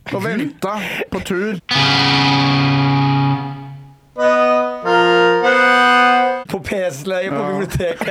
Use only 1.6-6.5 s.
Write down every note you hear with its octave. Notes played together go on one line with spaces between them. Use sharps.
C#3 B3
B3 B4 D#5
F3 F4 A#4
B3 C5 F#5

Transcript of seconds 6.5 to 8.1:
på PC-leie på Ja. biblioteket.